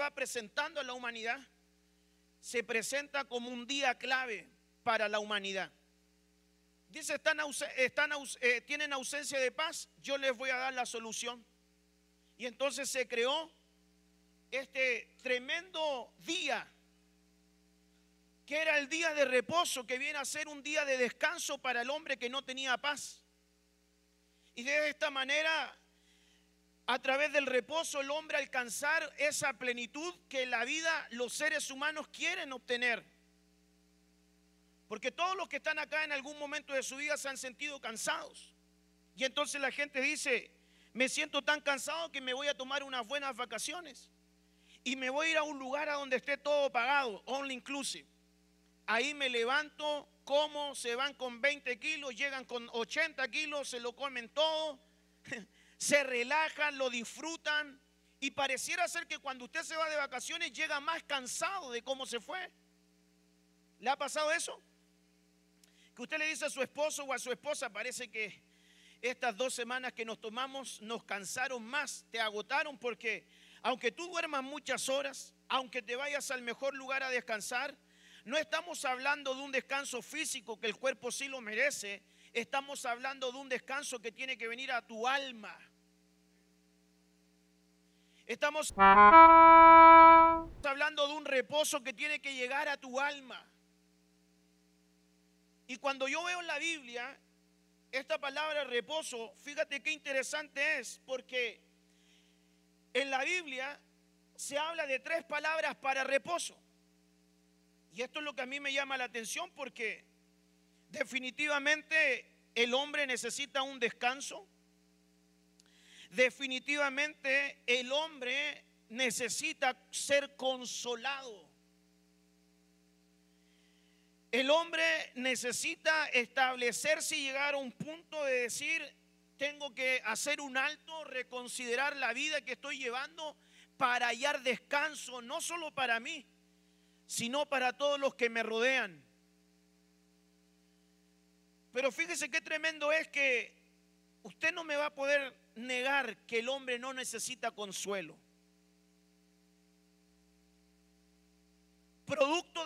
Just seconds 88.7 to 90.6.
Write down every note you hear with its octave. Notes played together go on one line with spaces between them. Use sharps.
G3
G#3
E4
E4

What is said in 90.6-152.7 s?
hablando de un reposo que tiene que llegar a tu alma. Y cuando yo veo en la Biblia esta palabra reposo, fíjate qué interesante es, porque en la Biblia se habla de tres palabras para reposo. Y esto es lo que a mí me llama la atención porque Definitivamente el hombre necesita un descanso. Definitivamente el hombre necesita ser consolado. El hombre necesita establecerse y llegar a un punto de decir, tengo que hacer un alto, reconsiderar la vida que estoy llevando para hallar descanso, no solo para mí, sino para todos los que me rodean. Pero fíjese qué tremendo es que usted no me va a poder negar que el hombre no necesita consuelo. Producto